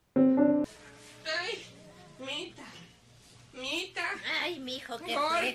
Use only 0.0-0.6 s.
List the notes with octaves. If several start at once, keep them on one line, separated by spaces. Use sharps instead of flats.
C4
D4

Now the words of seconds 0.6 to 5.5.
Ay, Mita. Mita. Ay, mijo, ¿qué fue?